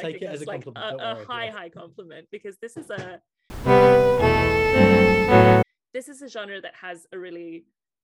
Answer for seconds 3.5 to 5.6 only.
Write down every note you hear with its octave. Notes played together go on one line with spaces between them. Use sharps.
C3 G3 B3 B4
E2 B2 A3 A4
G2 F#3 A3 C4
A2 F#3 B3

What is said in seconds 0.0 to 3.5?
I take think it a like a, a worry, high, yeah. high compliment because this is a